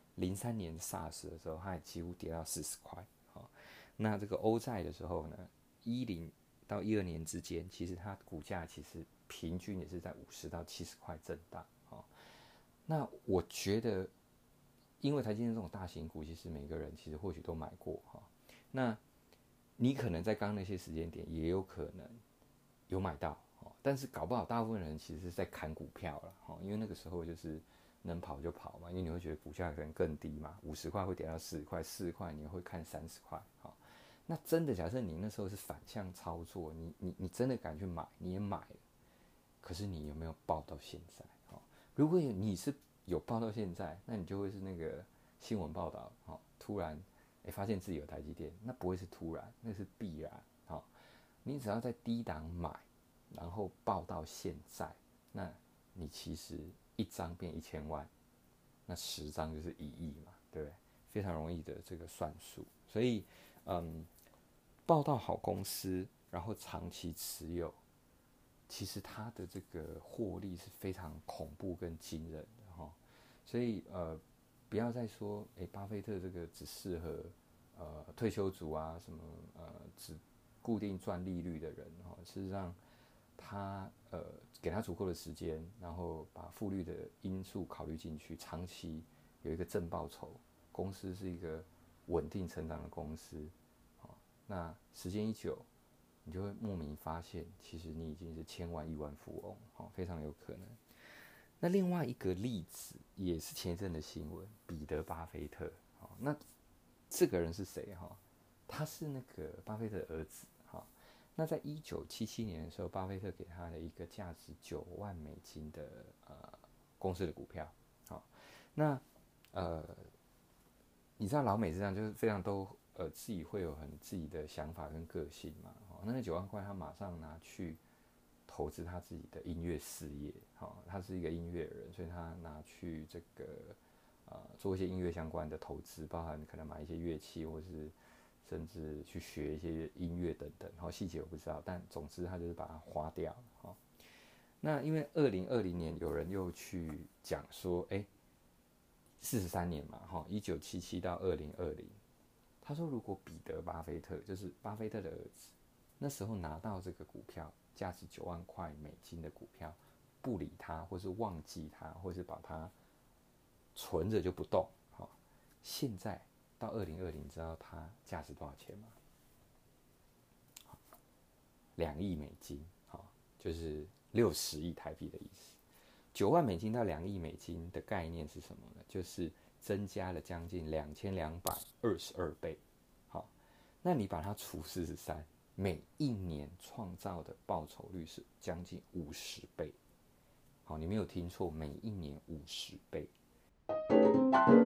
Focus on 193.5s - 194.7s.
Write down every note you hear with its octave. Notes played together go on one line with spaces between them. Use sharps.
D#5
A3 C#4 D#4 G4 B4 C#5
G#4 A#5
C4
E5 G5 A5 C6 F#6
A#3 C#4 D4 G#4 A#4 B4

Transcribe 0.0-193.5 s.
零三年 SARS 的时候，它也几乎跌到四十块，好，那这个欧债的时候呢，一零到一二年之间，其实它股价其实平均也是在五十到七十块震荡，好，那我觉得。因为台积电这种大型股，其实每个人其实或许都买过哈。那你可能在刚刚那些时间点，也有可能有买到哦。但是搞不好大部分人其实是在砍股票了哈。因为那个时候就是能跑就跑嘛，因为你会觉得股价可能更低嘛，五十块会跌到四十块，四十块你会看三十块哈。那真的假设你那时候是反向操作，你你你真的敢去买，你也买了，可是你有没有报到现在？哈，如果你是。有报到现在，那你就会是那个新闻报道，好，突然哎发现自己有台积电，那不会是突然，那是必然，好，你只要在低档买，然后报到现在，那你其实一张变一千万，那十张就是一亿嘛，对不对？非常容易的这个算术，所以嗯，报到好公司，然后长期持有，其实它的这个获利是非常恐怖跟惊人。所以呃，不要再说诶，巴菲特这个只适合呃退休族啊，什么呃只固定赚利率的人哈。事实上，他呃给他足够的时间，然后把复利的因素考虑进去，长期有一个正报酬。公司是一个稳定成长的公司，好，那时间一久，你就会莫名发现，其实你已经是千万亿万富翁，好，非常有可能。那另外一个例子也是前一阵的新闻，彼得·巴菲特，好，那这个人是谁？哈，他是那个巴菲特的儿子，哈。那在一九七七年的时候，巴菲特给他的一个价值九万美金的呃公司的股票，好，那呃。你知道老美这样就是非常都呃自己会有很自己的想法跟个性嘛，哦，那那九万块他马上拿去投资他自己的音乐事业，好，他是一个音乐人，所以他拿去这个呃做一些音乐相关的投资，包含可能买一些乐器，或是甚至去学一些音乐等等，好细节我不知道，但总之他就是把它花掉了，哈。那因为二零二零年有人又去讲说，哎。四十三年嘛，哈，一九七七到二零二零。他说，如果彼得·巴菲特就是巴菲特的儿子，那时候拿到这个股票，价值九万块美金的股票，不理他，或是忘记他，或是把它存着就不动，哈。现在到二零二零，知道它价值多少钱吗？两亿美金，好，就是六十亿台币的意思。九万美金到两亿美金的概念是什么呢？就是增加了将近两千两百二十二倍。好，那你把它除四十三，每一年创造的报酬率是将近五十倍。好，你没有听错，每一年五十倍。